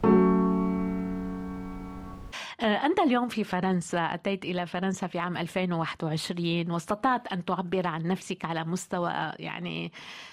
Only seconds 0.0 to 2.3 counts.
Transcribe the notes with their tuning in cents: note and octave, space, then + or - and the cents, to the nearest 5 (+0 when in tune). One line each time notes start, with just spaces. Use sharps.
F#3 +10 A3 +20 C#4 +15